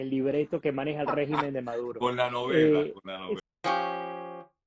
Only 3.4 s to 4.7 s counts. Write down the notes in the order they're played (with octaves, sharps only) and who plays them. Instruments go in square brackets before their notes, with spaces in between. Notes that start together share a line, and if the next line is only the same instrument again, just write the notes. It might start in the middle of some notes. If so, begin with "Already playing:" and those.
[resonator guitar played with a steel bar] F3 C#4 G4